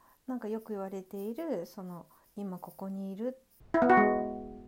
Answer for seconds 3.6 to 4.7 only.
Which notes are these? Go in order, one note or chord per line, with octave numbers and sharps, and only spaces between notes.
E4
B3
F#4
G#3